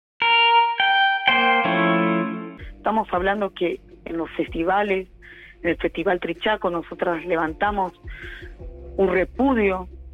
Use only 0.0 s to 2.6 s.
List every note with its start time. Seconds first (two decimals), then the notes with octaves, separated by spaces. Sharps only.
0.22 A#4
0.80 G5
1.28 A#3 C5 G5
1.65 F3 A3 C#4 E4